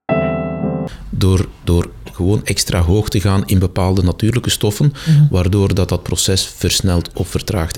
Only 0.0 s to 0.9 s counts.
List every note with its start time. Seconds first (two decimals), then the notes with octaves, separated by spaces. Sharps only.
0.09 E2 D3 G3 C4 E5
0.60 E2 D3 G3 C4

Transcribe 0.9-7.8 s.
Door, door gewoon extra hoog te gaan in bepaalde natuurlijke stoffen, mhm. waardoor dat, dat proces versnelt of vertraagt.